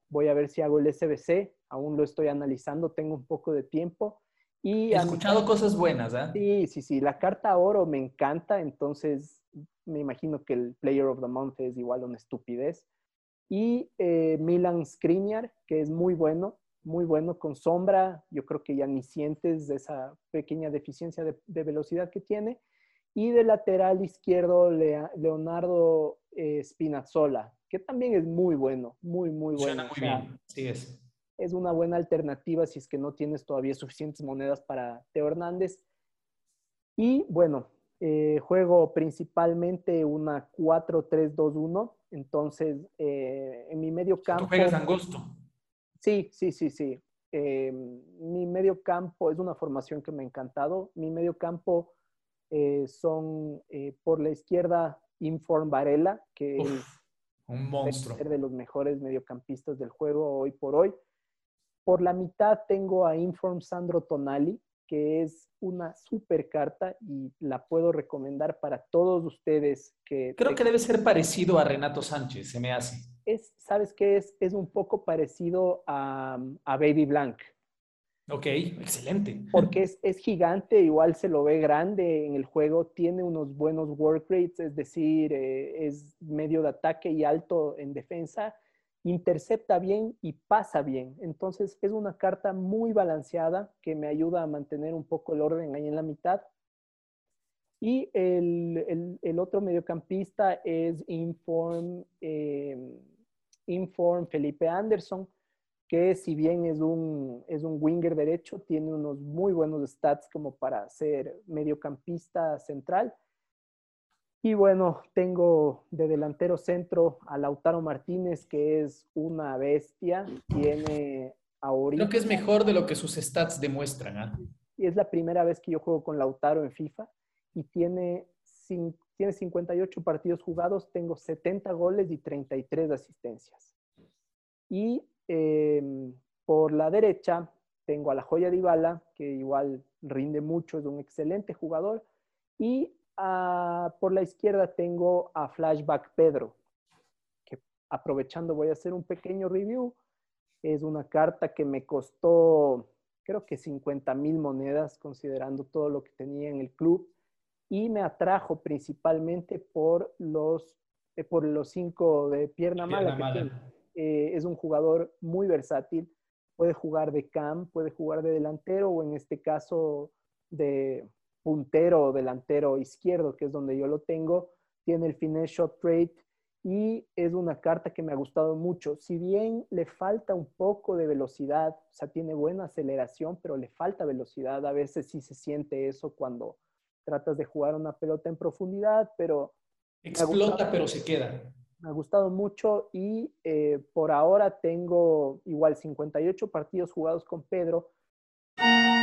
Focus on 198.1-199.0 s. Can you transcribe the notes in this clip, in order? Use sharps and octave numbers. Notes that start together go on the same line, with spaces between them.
A#3 F#5 A#5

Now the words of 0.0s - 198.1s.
Voy a ver si hago el SBC, aún lo estoy analizando, tengo un poco de tiempo. Y He escuchado cosas buenas, ¿eh? Sí, sí, sí. La carta oro me encanta, entonces me imagino que el Player of the Month es igual una estupidez. Y eh, Milan Skriniar, que es muy bueno muy bueno con sombra, yo creo que ya ni sientes esa pequeña deficiencia de, velocidad que tiene. Y de lateral izquierdo, Leonardo eh, Spinazzola, que también es muy bueno, muy, muy bueno. muy bien, sí es. Es una buena alternativa si es que no tienes todavía suficientes monedas para Teo Hernández. Y bueno, Eh, juego principalmente una 4-3-2-1, entonces eh, en mi medio campo... ¿Tú juegas angosto? Sí, sí, sí, sí. Eh, mi medio campo es una formación que me ha encantado. Mi medio campo son por la izquierda Inform Varela, que es un monstruo. de los mejores mediocampistas del juego hoy por hoy. Por la mitad tengo a Inform Sandro Tonali, que es una super carta y la puedo recomendar para todos ustedes que... Creo que debe ser parecido a Renato Sánchez, se me hace. Es, ¿Sabes qué es? Es un poco parecido a, Baby Blank. Ok, excelente. Porque es, es, gigante, igual se lo ve grande en el juego, tiene unos buenos work rates, es decir, eh, es medio de ataque y alto en defensa intercepta bien y pasa bien. Entonces es una carta muy balanceada que me ayuda a mantener un poco el orden ahí en la mitad. Y el, otro mediocampista es Inform, em, Inform Felipe Anderson, que si bien es un, es un winger derecho, tiene unos muy buenos stats como para ser mediocampista central y bueno, tengo de delantero centro a Lautaro Martínez, que es una bestia. Tiene ahorita. Creo que es mejor de lo que sus stats demuestran. ¿ah? Y es la primera vez que yo juego con Lautaro en FIFA y tiene, tiene 58 partidos jugados, tengo 70 goles y 33 asistencias. Y em, por la derecha tengo a la joya de Ibala, que igual rinde mucho, es un excelente jugador. Y por la izquierda tengo a Flashback Pedro, que aprovechando voy a hacer un pequeño review. Es una carta que me costó, creo que 50 mil monedas, considerando todo lo que tenía en el club, y me atrajo principalmente por los, eh, por los cinco de pierna, mala. Eh, es un jugador muy versátil, puede jugar de cam, puede jugar de delantero o en este caso de, puntero o delantero izquierdo, que es donde yo lo tengo, tiene el finish shot rate y es una carta que me ha gustado mucho. Si bien le falta un poco de velocidad, o sea, tiene buena aceleración, pero le falta velocidad. A veces sí se siente eso cuando tratas de jugar una pelota en profundidad, pero... Explota, pero se queda. Me ha gustado mucho y eh, por ahora tengo igual 58 partidos jugados con Pedro